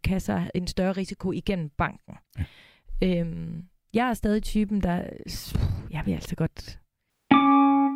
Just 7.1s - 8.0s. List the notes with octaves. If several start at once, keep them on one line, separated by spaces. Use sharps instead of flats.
C#4 D6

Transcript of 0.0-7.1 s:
kasser, en større risiko igennem banken. Ja. Øhm, jeg er stadig typen, der... Jeg vil altså godt...